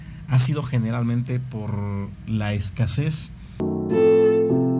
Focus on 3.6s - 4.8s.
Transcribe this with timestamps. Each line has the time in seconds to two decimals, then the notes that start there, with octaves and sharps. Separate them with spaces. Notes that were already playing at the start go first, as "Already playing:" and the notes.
Already playing: F#2 D#3 F#3 A3
3.91 A2 F3 A3 C4 A4
4.50 C3 F3 C4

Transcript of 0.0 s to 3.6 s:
ha sido generalmente por la escasez